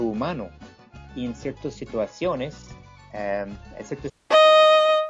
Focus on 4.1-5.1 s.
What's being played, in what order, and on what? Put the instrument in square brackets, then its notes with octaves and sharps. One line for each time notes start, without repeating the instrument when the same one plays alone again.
[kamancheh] D#5